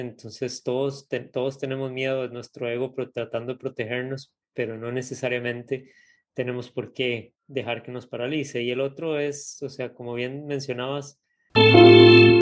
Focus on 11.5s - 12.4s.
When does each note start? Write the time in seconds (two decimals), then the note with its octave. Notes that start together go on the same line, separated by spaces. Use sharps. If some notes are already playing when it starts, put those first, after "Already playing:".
11.55 A2 A3 C4 A4
11.74 F4
11.83 G4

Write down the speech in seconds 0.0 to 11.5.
Entonces, todos, todos tenemos miedo de nuestro ego tratando de protegernos, pero no necesariamente tenemos por qué dejar que nos paralice. Y el otro es, o sea, como bien mencionabas,